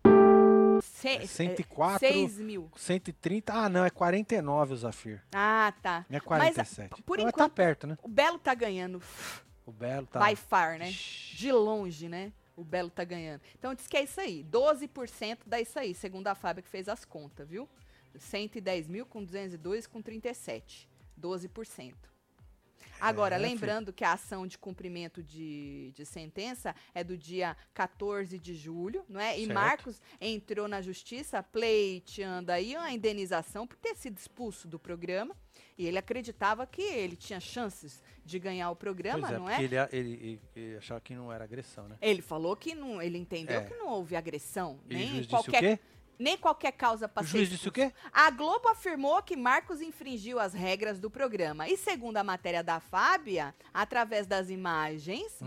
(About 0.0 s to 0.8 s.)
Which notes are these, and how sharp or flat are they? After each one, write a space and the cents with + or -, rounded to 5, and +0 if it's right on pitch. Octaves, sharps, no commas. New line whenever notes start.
A3 +0 G4 +0 G5 +0